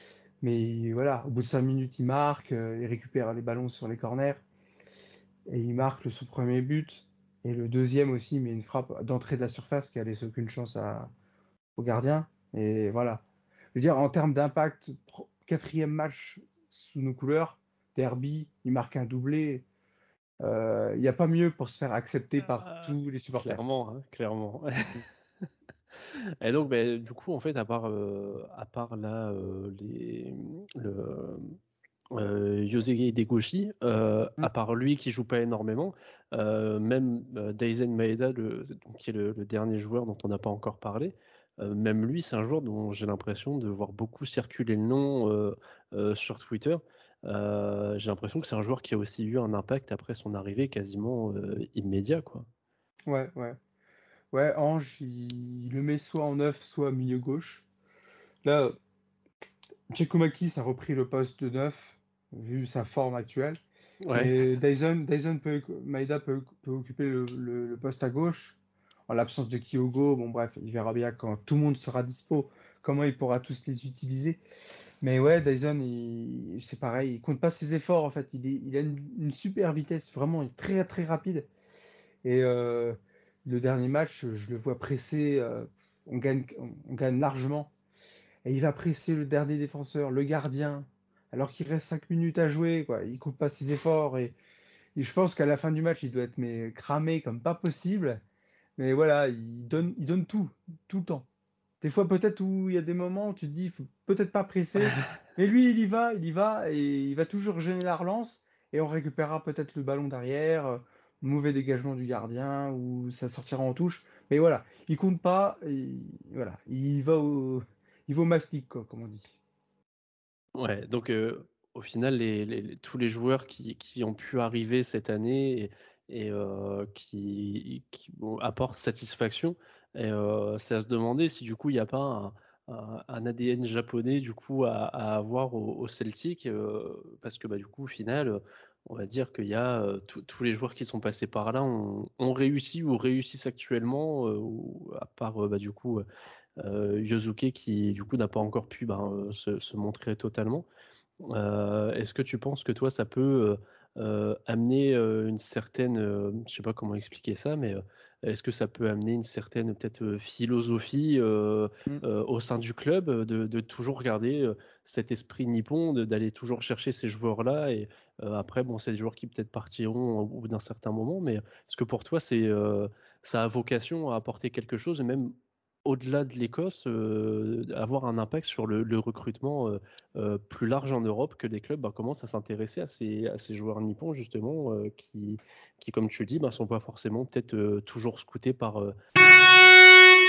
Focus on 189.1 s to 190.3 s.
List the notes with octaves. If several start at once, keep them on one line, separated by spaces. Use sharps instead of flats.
F#4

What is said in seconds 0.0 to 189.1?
Mais voilà, au bout de 5 minutes, il marque, euh, il récupère les ballons sur les corners. Et il marque son premier but. Et le deuxième aussi, mais une frappe d'entrée de la surface qui a laissé aucune chance au gardien. Et voilà. Je veux dire, en termes d'impact, quatrième match sous nos couleurs, derby, il marque un doublé. Euh, il n'y a pas mieux pour se faire accepter par euh, tous les supporters. Clairement, hein, clairement. Et donc, ben, du coup, en fait, à part, euh, à part là, les, le, euh, Yosege Degoshi, euh, à mm. part lui qui joue pas énormément, euh, même euh, Daisen Maeda, le, qui est le, dernier joueur dont on n'a pas encore parlé, euh, même lui, c'est un joueur dont j'ai l'impression de voir beaucoup circuler le nom sur Twitter. j'ai l'impression que c'est un joueur qui a aussi eu un impact après son arrivée quasiment immédiat, quoi. Ouais, ouais. Ouais, Ange, il, le met soit en neuf, soit milieu gauche. Là, Tchekomakis a repris le poste de neuf vu sa forme actuelle. Et Dyson, Dyson peut, Maeda peut, peut occuper le, le, poste à gauche. En l'absence de Kyogo, bon bref, il verra bien quand tout le monde sera dispo, comment il pourra tous les utiliser. Mais ouais, Dyson, c'est pareil, il compte pas ses efforts en fait. Il, a une, super vitesse, vraiment, il est très très rapide. Et euh, le dernier match, je le vois presser, euh, on, gagne, largement. Et il va presser le dernier défenseur, le gardien, alors qu'il reste 5 minutes à jouer, quoi. Il coupe pas ses efforts et, je pense qu'à la fin du match, il doit être cramé comme pas possible. Mais voilà, il donne, il donne tout, tout le temps. Des fois, peut-être où il y a des moments où tu te dis, faut peut-être pas presser. mais lui, il y va, il y va et il va toujours gêner la relance et on récupérera peut-être le ballon derrière, mauvais dégagement du gardien ou ça sortira en touche. Mais voilà, il compte pas, et, voilà, il va au, il va au mastic, quoi, comme on dit. Ouais, donc euh, au final, les, tous les joueurs qui, qui, ont pu arriver cette année et, euh, qui, qui apportent satisfaction, et euh, c'est à se demander si du coup il n'y a pas un, ADN japonais du coup à, avoir au, Celtic, euh, parce que bah, du coup au final, on va dire qu'il y a euh, tous les joueurs qui sont passés par là ont, réussi ou réussissent actuellement, ou, à part bah, du coup euh, Yosuke qui du coup n'a pas encore pu ben, euh, se, montrer totalement. Euh, est-ce que tu penses que toi ça peut amener une certaine, je sais pas comment expliquer ça, mais est-ce que ça peut amener une certaine peut-être philosophie mm. au sein du club de, toujours garder cet esprit nippon, d'aller toujours chercher ces joueurs-là et après bon c'est des joueurs qui peut-être partiront au bout d'un certain moment, mais est-ce que pour toi c'est ça a vocation à apporter quelque chose et même au-delà de l'Écosse, euh, avoir un impact sur le, recrutement euh, euh, plus large en Europe, que les clubs bah, commencent à s'intéresser à ces, à ces joueurs nippons, justement, qui, qui, comme tu le dis, ne bah, sont pas forcément peut-être toujours scoutés par,